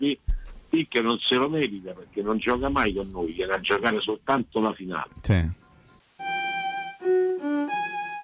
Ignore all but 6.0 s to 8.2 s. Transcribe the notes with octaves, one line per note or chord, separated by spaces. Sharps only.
G5
F#4
D4
G#5